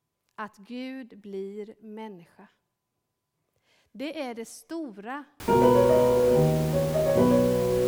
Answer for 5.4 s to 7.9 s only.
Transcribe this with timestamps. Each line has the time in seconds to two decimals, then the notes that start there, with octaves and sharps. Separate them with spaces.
5.48 C#2 B2 A#4
5.62 B4
5.75 C#5
5.89 D#5
6.31 D#2 D#3
6.73 C#5
6.94 D#5
7.06 C#5
7.15 B1 B2 B4
7.31 C#5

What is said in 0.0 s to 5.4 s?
att Gud blir människa. Det är det stora